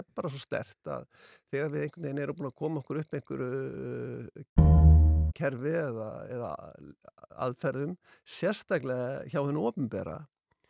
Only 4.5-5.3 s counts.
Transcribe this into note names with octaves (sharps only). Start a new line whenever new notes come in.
D#2